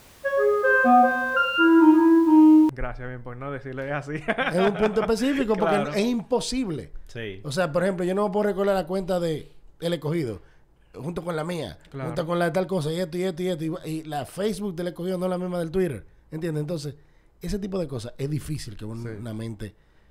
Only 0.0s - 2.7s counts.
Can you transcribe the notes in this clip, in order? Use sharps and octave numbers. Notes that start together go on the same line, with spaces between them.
C#5
G#4
C5
B3
C5
F6
E4
D#4
E4
D#4